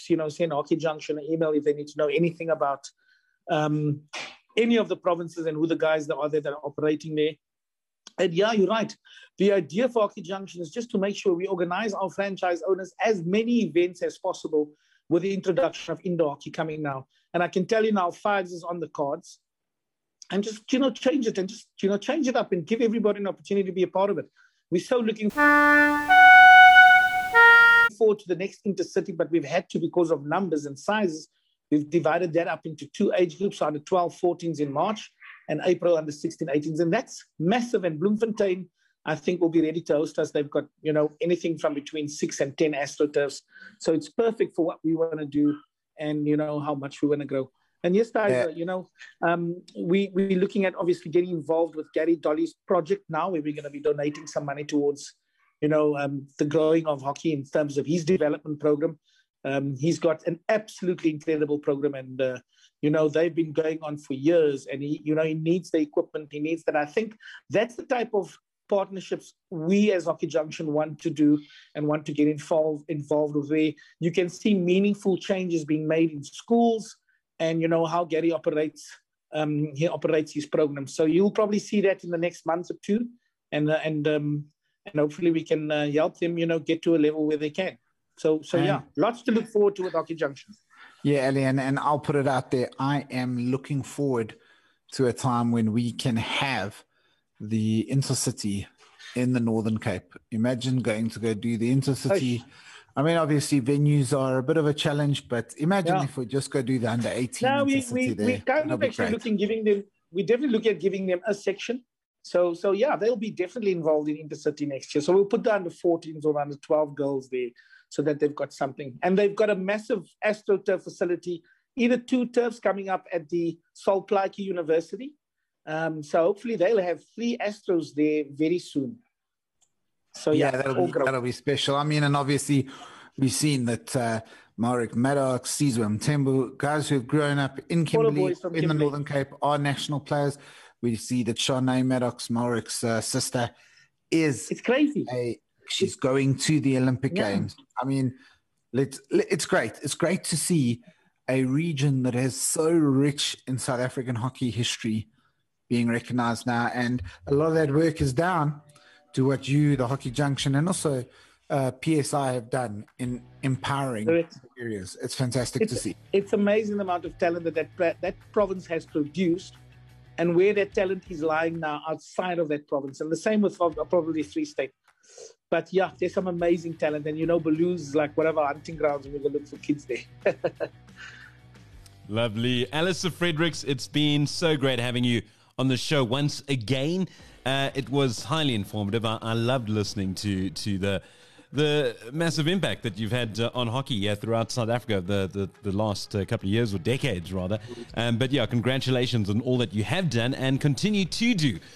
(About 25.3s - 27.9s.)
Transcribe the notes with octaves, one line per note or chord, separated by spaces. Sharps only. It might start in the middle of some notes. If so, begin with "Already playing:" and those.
D4
F#5
A#4